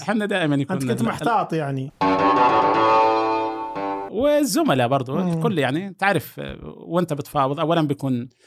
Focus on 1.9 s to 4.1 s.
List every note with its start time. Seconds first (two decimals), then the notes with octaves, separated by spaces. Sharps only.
2.01 F#2
2.19 G2
2.36 B2
2.49 A2
2.62 G2
2.74 A2
3.76 G2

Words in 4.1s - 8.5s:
والزملاء برضو مم. الكل يعني تعرف وأنت بتفاوض اولا بيكون